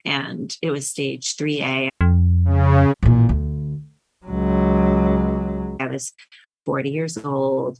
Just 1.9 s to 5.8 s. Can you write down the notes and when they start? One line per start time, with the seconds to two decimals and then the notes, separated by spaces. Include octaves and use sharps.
2.01 F2
2.45 C#3
3.03 A1 A#2
3.29 D2
4.26 C#2 F#3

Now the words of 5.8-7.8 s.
I was 40 years old.